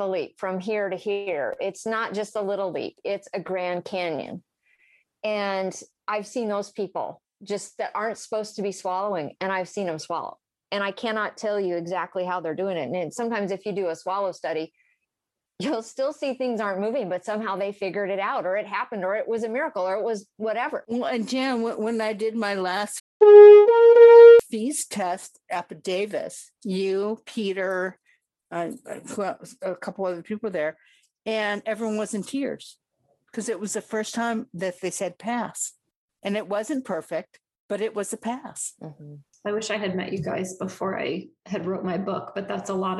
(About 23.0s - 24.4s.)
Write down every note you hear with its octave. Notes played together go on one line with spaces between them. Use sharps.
G#4
A#4
A#4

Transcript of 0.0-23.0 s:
a leap from here to here. It's not just a little leap, it's a grand canyon. And I've seen those people just that aren't supposed to be swallowing, and I've seen them swallow. And I cannot tell you exactly how they're doing it. And sometimes, if you do a swallow study, you'll still see things aren't moving, but somehow they figured it out, or it happened, or it was a miracle, or it was whatever. Well, and Jan, when I did my last